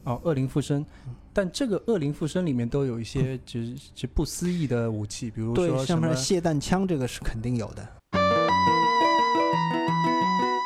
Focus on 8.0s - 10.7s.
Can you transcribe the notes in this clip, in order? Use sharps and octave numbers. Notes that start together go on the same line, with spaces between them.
F#2 D5
E3 A#3
F#2 B5
E3 A#3
A#3
E4 B4 D5
A#3
E4 B4 D5
E3 A#5
B3 E4
E3 B5
B3 E4
F#3
B3 F#4